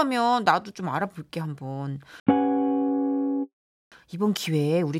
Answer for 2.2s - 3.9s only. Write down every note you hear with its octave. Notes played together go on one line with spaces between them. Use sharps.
C#4 G4 B4 F#5 G#5